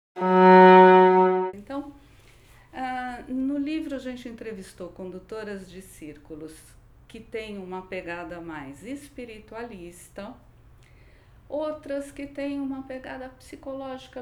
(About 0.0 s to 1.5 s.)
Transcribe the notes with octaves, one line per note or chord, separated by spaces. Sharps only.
F#3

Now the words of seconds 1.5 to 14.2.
Então, ah, no livro a gente entrevistou condutoras de círculos que têm uma pegada mais espiritualista, outras que têm uma pegada psicológica